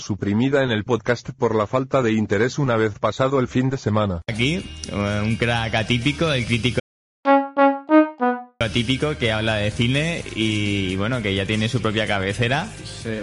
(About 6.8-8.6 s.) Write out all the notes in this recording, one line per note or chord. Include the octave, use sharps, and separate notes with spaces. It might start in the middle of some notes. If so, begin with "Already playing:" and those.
C#4
C#4
D#4
B3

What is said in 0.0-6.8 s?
suprimida en el podcast por la falta de interés una vez pasado el fin de semana. Aquí, eh, un crack atípico, el crítico